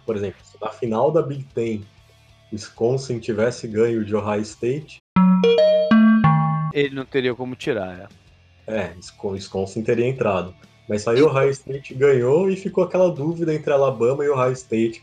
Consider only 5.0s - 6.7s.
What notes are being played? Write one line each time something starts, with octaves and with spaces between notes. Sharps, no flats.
F#3
A#4
D#5
A3
D#3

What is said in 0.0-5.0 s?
Por exemplo, se na final da Big Ten Wisconsin tivesse ganho de Ohio State...